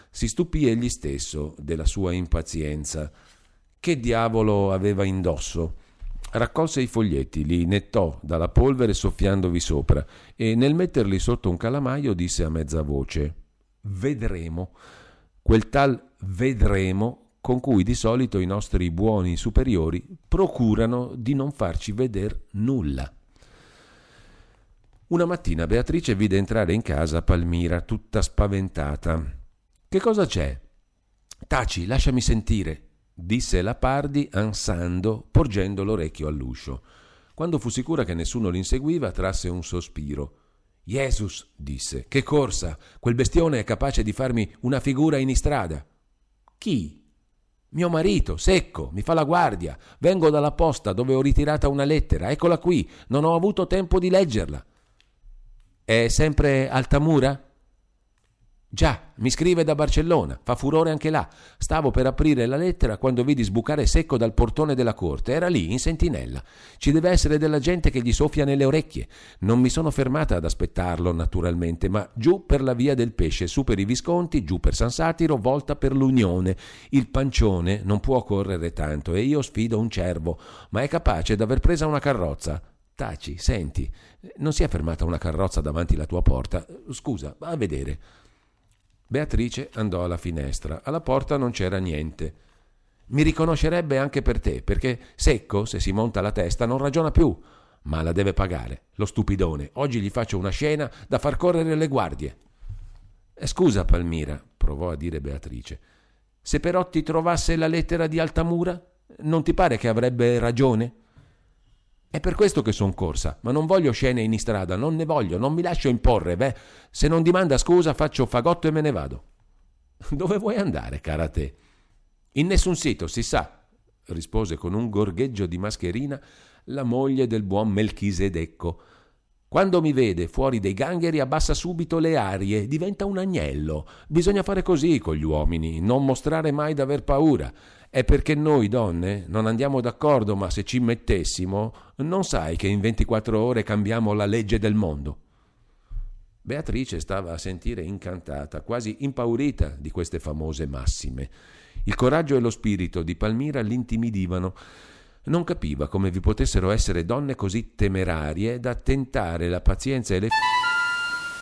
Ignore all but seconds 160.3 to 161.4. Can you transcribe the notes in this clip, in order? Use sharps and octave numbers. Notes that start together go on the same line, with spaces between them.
A5
B5
B5
F6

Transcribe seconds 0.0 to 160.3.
Si stupì egli stesso della sua impazienza. Che diavolo aveva indosso? Raccolse i foglietti, li nettò dalla polvere soffiandovi sopra e nel metterli sotto un calamaio disse a mezza voce Vedremo. Quel tal vedremo con cui di solito i nostri buoni superiori procurano di non farci veder nulla. Una mattina Beatrice vide entrare in casa Palmira tutta spaventata. Che cosa c'è? Taci, lasciami sentire, disse la Pardi ansando, porgendo l'orecchio all'uscio. Quando fu sicura che nessuno l'inseguiva, trasse un sospiro. Jesus, disse, che corsa! Quel bestione è capace di farmi una figura in istrada. Chi? Mio marito, secco, mi fa la guardia. Vengo dalla posta dove ho ritirata una lettera. Eccola qui. Non ho avuto tempo di leggerla. È sempre Altamura? Già, mi scrive da Barcellona, fa furore anche là. Stavo per aprire la lettera quando vidi sbucare secco dal portone della corte. Era lì, in sentinella. Ci deve essere della gente che gli soffia nelle orecchie. Non mi sono fermata ad aspettarlo, naturalmente, ma giù per la via del pesce, su per i Visconti, giù per San Satiro, volta per l'Unione. Il pancione non può correre tanto e io sfido un cervo, ma è capace d'aver presa una carrozza. Taci, senti, non si è fermata una carrozza davanti alla tua porta? Scusa, va a vedere. Beatrice andò alla finestra. Alla porta non c'era niente. Mi riconoscerebbe anche per te, perché secco, se si monta la testa, non ragiona più. Ma la deve pagare, lo stupidone. Oggi gli faccio una scena da far correre le guardie. Eh, scusa, Palmira, provò a dire Beatrice. Se però ti trovasse la lettera di Altamura, non ti pare che avrebbe ragione? È per questo che son corsa, ma non voglio scene in istrada, non ne voglio, non mi lascio imporre, beh. Se non dimanda scusa faccio fagotto e me ne vado. Dove vuoi andare, cara te? In nessun sito, si sa, rispose con un gorgheggio di mascherina la moglie del buon Melchisedecco. Quando mi vede fuori dei gangheri abbassa subito le arie, diventa un agnello. Bisogna fare così con gli uomini, non mostrare mai d'aver paura. È perché noi donne non andiamo d'accordo, ma se ci mettessimo, non sai che in 24 ore cambiamo la legge del mondo. Beatrice stava a sentire incantata, quasi impaurita di queste famose massime. Il coraggio e lo spirito di Palmira l'intimidivano. Non capiva come vi potessero essere donne così temerarie da tentare la pazienza e le